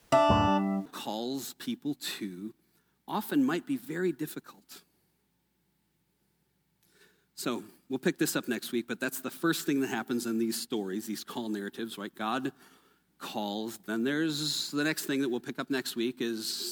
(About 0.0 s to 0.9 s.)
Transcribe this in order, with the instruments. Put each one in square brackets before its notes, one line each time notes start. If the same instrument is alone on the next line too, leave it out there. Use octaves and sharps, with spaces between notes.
[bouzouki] D4 [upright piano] E5
[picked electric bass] C#2 F#2 A2
G3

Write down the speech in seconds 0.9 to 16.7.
calls people to often might be very difficult. So we'll pick this up next week, but that's the first thing that happens in these stories, these call narratives, right? God calls. Then there's the next thing that we'll pick up next week is